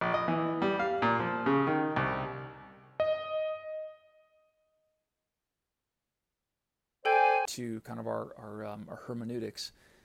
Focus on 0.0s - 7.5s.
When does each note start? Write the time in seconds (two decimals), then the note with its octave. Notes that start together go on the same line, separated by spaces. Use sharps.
0.01 A#1
0.14 D#5
0.28 E3
0.62 G3
0.79 F5
1.02 A#2
1.20 F3
1.46 C#3
1.67 D#3
1.96 C2
3.00 D#5
7.05 A4 C5 D5 G5 G#5 G6